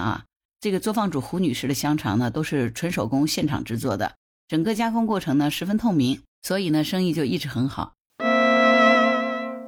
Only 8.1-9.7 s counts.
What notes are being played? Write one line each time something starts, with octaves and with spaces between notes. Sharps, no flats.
A#3 C4 E5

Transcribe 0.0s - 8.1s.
啊，这个作坊主胡女士的香肠呢，都是纯手工现场制作的，整个加工过程呢十分透明，所以呢生意就一直很好，